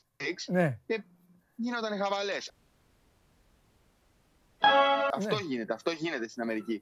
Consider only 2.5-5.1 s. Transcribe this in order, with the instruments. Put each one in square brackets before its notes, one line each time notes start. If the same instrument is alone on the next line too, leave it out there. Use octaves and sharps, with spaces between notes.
[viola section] C#4 E5 [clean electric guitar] G#5